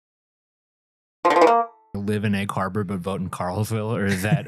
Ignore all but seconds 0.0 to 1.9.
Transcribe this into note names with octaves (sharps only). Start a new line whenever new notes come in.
F3
D3
F3
E3
A#3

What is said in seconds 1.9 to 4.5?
live in Egg Harbor but vote in Carlsville, or is that